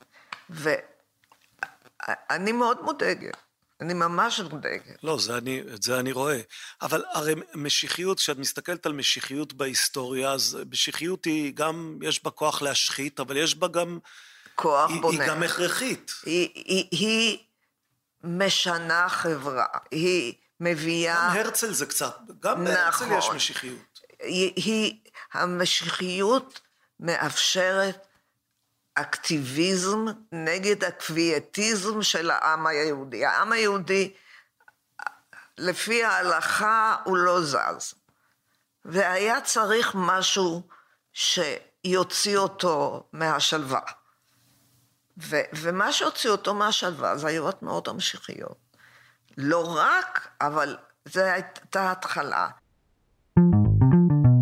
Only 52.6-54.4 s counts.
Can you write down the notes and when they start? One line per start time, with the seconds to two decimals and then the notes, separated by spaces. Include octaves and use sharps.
53.37 F3
53.53 G#2
53.65 G#1
53.81 C3
53.93 F3
54.10 D3
54.24 B2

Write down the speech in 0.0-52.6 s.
ואני מאוד מודאגת. אני ממש מודאגת. לא, זה אני, את זה אני רואה. אבל הרי משיחיות, כשאת מסתכלת על משיחיות בהיסטוריה, אז משיחיות היא גם, יש בה כוח להשחית, אבל יש בה גם... כוח היא, בונה. היא גם הכרחית. היא, היא, היא משנה חברה, היא מביאה... גם הרצל זה קצת, גם נכון. בהרצל יש משיחיות. היא, היא, המשיחיות מאפשרת אקטיביזם נגד הקביעטיזם של העם היהודי. העם היהודי, לפי ההלכה, הוא לא זז. והיה צריך משהו שיוציא אותו מהשלווה. ו- ומה שהוציא אותו מהשלווה זה היו התנועות המשיחיות. לא רק, אבל זו הייתה התחלה.